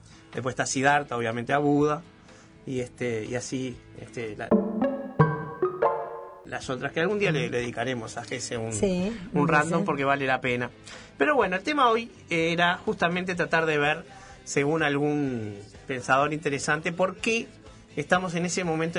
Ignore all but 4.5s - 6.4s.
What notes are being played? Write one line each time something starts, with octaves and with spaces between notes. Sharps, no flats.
G3 A3 F4 A4
C4 C#5
D3 D#3 B5 C#6 G6
F#4 D#6
A#4 C#5 D5 F5 A5 C6